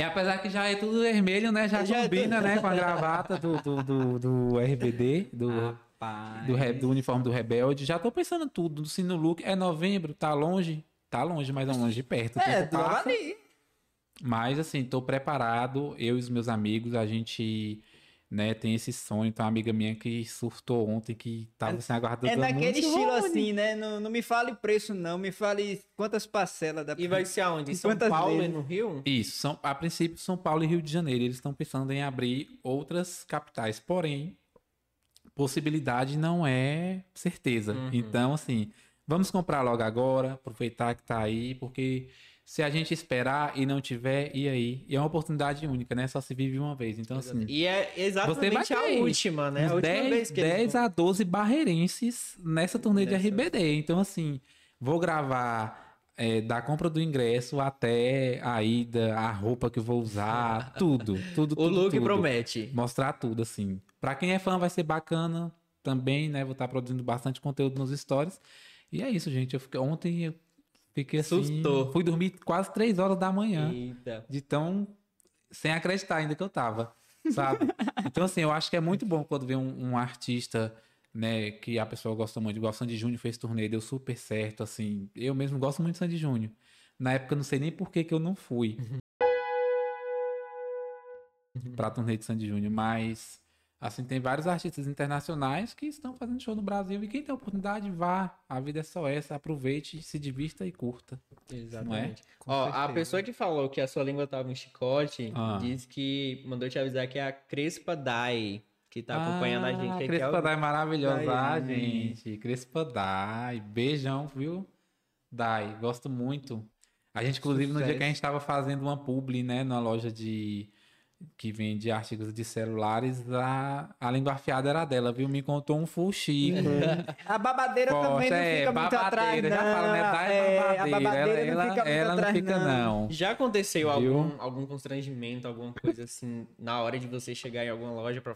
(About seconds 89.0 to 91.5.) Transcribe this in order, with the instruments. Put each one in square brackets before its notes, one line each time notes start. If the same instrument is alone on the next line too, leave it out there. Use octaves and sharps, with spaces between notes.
[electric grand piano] B4 G#5